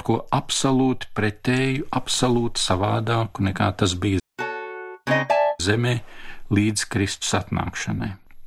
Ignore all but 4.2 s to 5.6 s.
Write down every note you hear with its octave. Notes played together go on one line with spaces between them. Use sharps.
F#4 A4 C#5
C#3 C4 D#4 D#5
D5 E5 G#5 A5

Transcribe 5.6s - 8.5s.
zemē līdz Kristus atnākšanai.